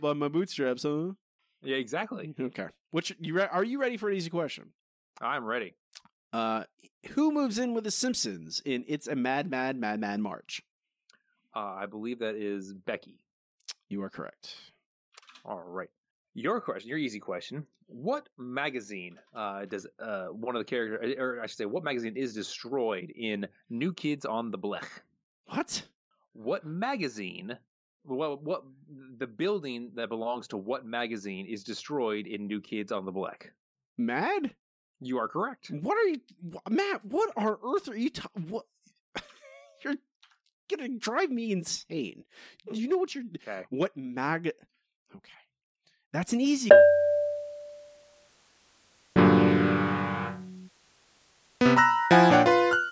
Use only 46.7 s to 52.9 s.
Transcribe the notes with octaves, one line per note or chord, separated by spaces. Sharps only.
D5
G2 A#2 D3 F#3
C3 B3
A#5 B5 E6 F#6 A#6
F3 E4 F#5 G#5
A#2 D4 C#5 F#5 G5
F4 B4 C6
F6 F#6